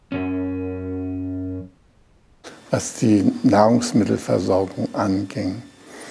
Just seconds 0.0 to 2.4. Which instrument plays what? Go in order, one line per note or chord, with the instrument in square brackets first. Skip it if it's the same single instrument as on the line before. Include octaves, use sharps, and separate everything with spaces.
[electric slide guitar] F#2 C#4